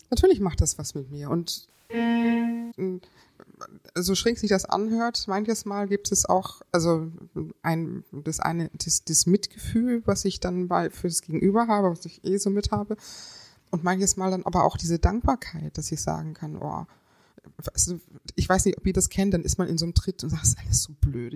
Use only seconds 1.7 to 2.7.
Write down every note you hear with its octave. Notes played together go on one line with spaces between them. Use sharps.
A#3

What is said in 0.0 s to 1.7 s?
natürlich macht das was mit mir. Und